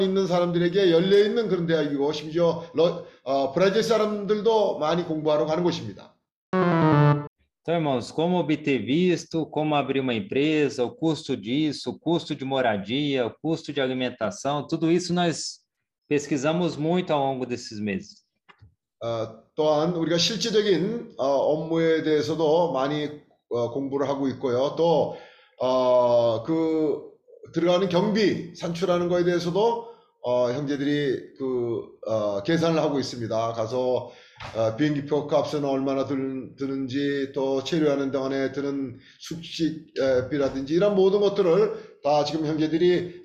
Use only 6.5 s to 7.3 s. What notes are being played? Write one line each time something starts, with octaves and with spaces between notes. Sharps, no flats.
F#3
F3
E3
D#3
D3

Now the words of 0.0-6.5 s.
있는 사람들에게 열려 있는 그런 대학이고 심지어 러, 어, 브라질 사람들도 많이 공부하러 가는 곳입니다.